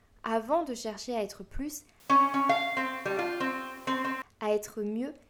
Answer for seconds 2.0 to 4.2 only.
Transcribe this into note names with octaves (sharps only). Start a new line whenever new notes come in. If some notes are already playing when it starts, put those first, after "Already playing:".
C#4
C#4
F5
C4
G3
F4
C4
C4
C4